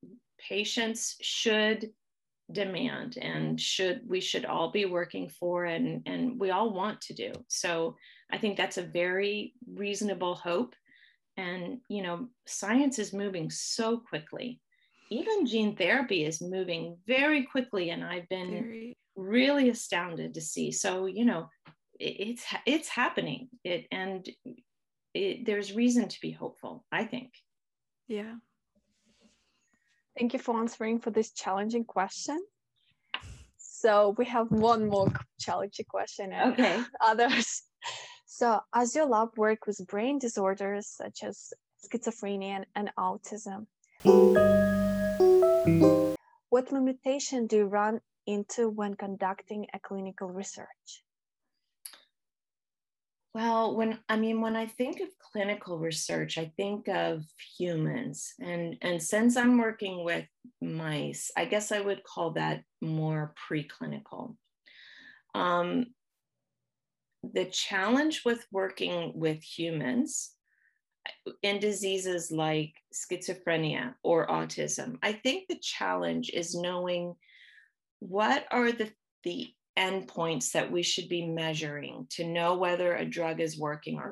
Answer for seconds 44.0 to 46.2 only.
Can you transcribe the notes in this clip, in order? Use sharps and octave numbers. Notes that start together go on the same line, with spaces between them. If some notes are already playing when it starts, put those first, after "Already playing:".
G3 G#3 F#4 G4 A4 B4
G1 G3 D#5 G#6
F#4
E5
G2 E3
D#4 G4 C5